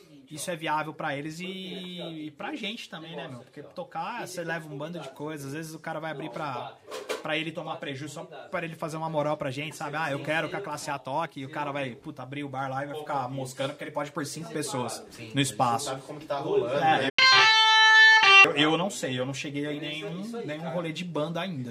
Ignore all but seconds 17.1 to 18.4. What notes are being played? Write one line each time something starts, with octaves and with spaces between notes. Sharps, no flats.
C5
G4
A4
G4